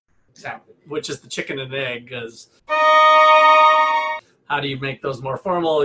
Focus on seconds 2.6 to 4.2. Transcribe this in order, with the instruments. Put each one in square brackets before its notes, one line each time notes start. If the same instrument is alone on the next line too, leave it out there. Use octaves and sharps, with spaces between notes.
[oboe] D#5 [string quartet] A#5 C#6